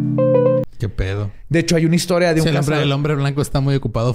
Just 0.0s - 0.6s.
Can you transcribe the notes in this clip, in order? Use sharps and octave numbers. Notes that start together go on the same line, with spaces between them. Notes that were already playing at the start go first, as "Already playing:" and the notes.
Already playing: C3 E3 A3 D4
C5
B4
C5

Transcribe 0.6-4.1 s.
¿Qué pedo? De hecho, hay una historia de un el, hombre, el hombre blanco está muy ocupado